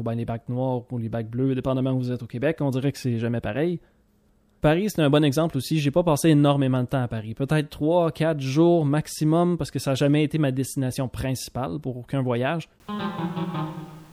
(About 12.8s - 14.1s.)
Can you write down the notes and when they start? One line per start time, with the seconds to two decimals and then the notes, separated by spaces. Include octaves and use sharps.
12.89 G#3
12.99 F3 G3
13.18 E3 F#3
13.36 E3 F#3
13.54 D#3 F3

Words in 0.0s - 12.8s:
bien les bacs noirs ou les bacs bleus, dépendamment où vous êtes au Québec, on dirait que c'est jamais pareil. Paris, c'est un bon exemple aussi. J'ai pas passé énormément de temps à Paris. Peut-être 3, 4 jours maximum parce que ça n'a jamais été ma destination principale pour aucun voyage.